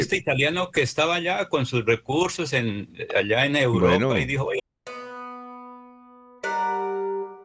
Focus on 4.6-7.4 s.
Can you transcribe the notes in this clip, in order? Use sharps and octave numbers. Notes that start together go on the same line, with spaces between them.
B3
G3 A#4 F#5